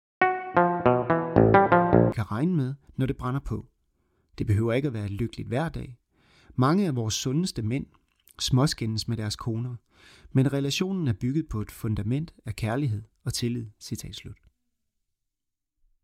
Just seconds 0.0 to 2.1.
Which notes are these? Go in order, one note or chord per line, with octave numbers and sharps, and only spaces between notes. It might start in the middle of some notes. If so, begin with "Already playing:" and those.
F#4
F3
B2
E3
A1
G3
F3
A#1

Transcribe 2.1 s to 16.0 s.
kan regne med, når det brænder på. Det behøver ikke at være lykkeligt hver dag. Mange af vores sundeste mænd småskændes med deres koner, men relationen er bygget på et fundament af kærlighed og tillid. Citat slut.